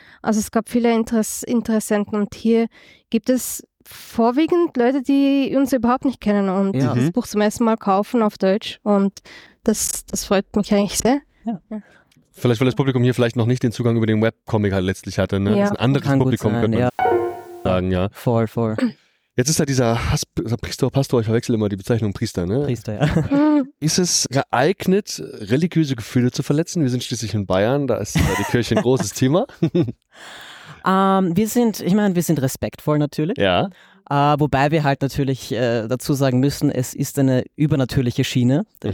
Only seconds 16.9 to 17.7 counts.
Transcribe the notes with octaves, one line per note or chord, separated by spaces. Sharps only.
F#5
A#4
F4